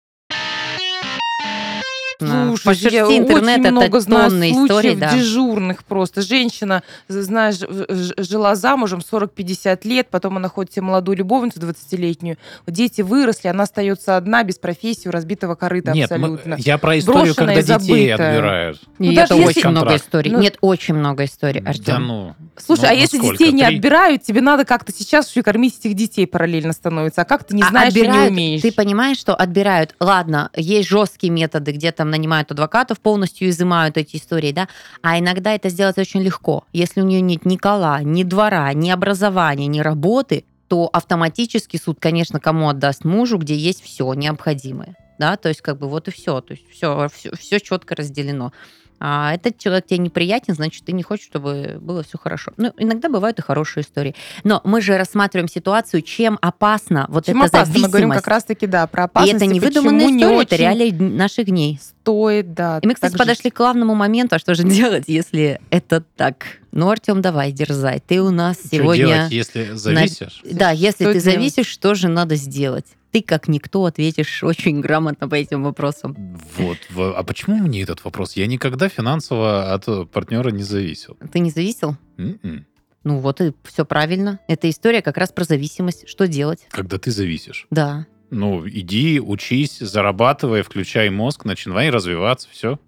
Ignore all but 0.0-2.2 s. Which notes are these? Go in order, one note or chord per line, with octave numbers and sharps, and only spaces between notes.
D#4 A4
F#4
G3 C4
A#5
G#3 D4
C5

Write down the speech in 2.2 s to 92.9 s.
конечно. Слушай, Пошерсти я интернет, очень это много знаю историй, да. дежурных просто. Женщина, знаешь, жила замужем 40-50 лет, потом она ходит себе молодую любовницу 20-летнюю. Дети выросли, она остается одна, без профессии, у разбитого корыта Нет, мы- абсолютно. я про историю, Брошенная когда детей забытая. отбирают. Ну, это даже если- очень много историй. Ну- Нет, очень много историй, Да Артем. ну. Слушай, ну, а ну если сколько? Детей не Три? отбирают, тебе надо как-то сейчас еще и кормить этих детей параллельно становится. А как ты не А знаешь и не отбирают- умеешь? Ты понимаешь, что отбирают. Ладно, есть жесткие методы, где там нанимают адвокатов, полностью изымают эти истории, да. А иногда это сделать очень легко. Если у нее нет ни кола, ни двора, ни образования, ни работы, то автоматически суд, конечно, кому отдаст мужу, где есть все необходимое. Да, то есть как бы вот и все, то есть все, все, все четко разделено. А этот человек тебе неприятен, значит, ты не хочешь, чтобы было все хорошо. Ну, иногда бывают и хорошие истории. Но мы же рассматриваем ситуацию, чем опасно вот Чем эта опасно? Мы говорим зависимость. как раз-таки, да, про И опасность. это не выдуманная история, не это реалии наших дней. стоит, да. И мы, кстати, подошли жить. к главному моменту, а что же делать, если это так? Ну, Артем, давай, дерзай. Ты у нас Что сегодня... делать, если зависишь? Да, если Что ты делать? зависишь, что же надо сделать? Ты, как никто, ответишь очень грамотно по этим вопросам. Вот. А почему мне этот вопрос? Я никогда финансово от партнера не зависел. Ты не зависел? М-м. Ну вот и все правильно. Эта история как раз про зависимость. Что делать? Когда ты зависишь. Да. Ну, иди, учись, зарабатывай, включай мозг, начинай развиваться, все.